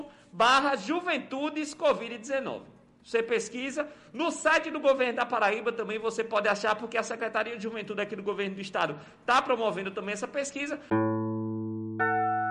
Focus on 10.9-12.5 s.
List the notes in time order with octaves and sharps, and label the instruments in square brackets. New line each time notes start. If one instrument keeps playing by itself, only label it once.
[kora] A2
[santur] A4 F#5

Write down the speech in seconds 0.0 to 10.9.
barra Juventudes Covid-19. Você pesquisa. No site do governo da Paraíba também você pode achar, porque a Secretaria de Juventude aqui do governo do estado está promovendo também essa pesquisa.